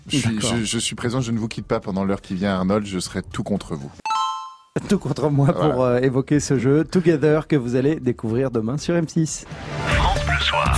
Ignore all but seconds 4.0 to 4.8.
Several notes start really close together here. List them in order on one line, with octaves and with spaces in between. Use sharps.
A5 E6 C6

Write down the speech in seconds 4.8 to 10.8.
Tout contre moi pour euh, évoquer ce jeu Together que vous allez découvrir demain sur M6. France Bleu Soir.